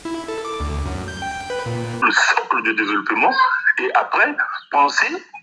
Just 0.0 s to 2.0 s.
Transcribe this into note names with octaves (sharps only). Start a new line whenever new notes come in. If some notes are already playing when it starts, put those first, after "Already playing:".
E4
A4
D6
D2
F#2
G6
G5
B4
A#2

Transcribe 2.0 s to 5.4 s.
le socle de développement, et après penser